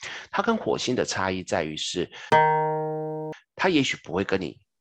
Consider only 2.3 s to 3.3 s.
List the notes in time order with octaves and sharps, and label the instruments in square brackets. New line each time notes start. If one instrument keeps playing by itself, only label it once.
[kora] D#3